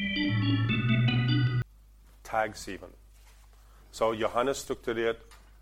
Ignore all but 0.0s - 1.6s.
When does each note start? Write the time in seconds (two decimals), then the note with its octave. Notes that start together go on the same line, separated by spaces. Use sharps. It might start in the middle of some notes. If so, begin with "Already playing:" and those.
Already playing: G3
0.16 D4
0.29 A2
0.42 C#4
0.69 B2 A3
0.89 A3
1.08 B2 B3
1.28 D4
1.47 B2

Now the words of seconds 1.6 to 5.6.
Tag sieben. So, Johannes strukturiert